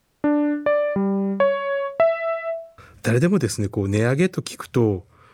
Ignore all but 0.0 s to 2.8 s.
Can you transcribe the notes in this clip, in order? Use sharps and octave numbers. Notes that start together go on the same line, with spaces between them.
D4
D5
G3
C#5
E5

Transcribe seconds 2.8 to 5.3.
誰でもですね、こう、値上げと聞くと、